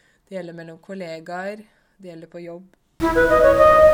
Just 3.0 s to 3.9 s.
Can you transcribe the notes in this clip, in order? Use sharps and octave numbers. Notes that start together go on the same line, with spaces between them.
E4
B4
D#5
C#5
D#5